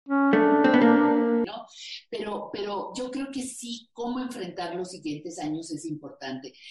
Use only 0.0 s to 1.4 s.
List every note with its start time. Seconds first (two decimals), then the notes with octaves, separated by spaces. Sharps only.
0.08 C#4
0.33 A3 D4
0.64 C4
0.74 B3
0.81 A#3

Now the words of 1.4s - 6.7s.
¿no? Pero, pero yo creo que sí, cómo enfrentar los siguientes años es importante.